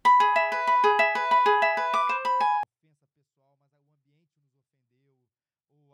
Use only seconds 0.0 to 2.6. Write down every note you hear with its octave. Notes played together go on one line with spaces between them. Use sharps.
B5
G#4
E5
B4
B5
G#4
E5
B4
B5
G#4
E5
B4
D6
C5
B5
G#5